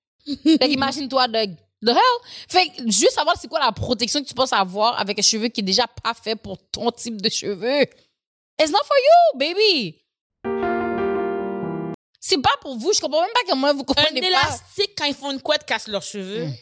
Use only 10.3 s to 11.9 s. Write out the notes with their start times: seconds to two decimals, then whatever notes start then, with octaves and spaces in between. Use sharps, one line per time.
10.44 A#3 G4
10.63 F4
10.69 A#3
10.81 F4
10.92 G3
10.98 G4
11.15 A#3 F4
11.39 G3
11.62 E3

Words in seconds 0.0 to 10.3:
fait qu'imagine-toi, de, the hell? Fait que, juste savoir c'est quoi la protection que tu penses avoir avec un cheveu qui est déjà pas fait pour ton type de cheveux. It's not for you, baby.